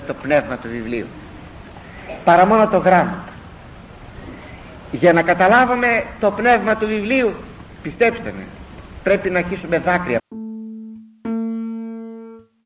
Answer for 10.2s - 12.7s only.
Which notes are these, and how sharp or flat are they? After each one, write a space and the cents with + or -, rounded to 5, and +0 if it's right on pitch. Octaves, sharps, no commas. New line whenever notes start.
A3 +5
A3 +45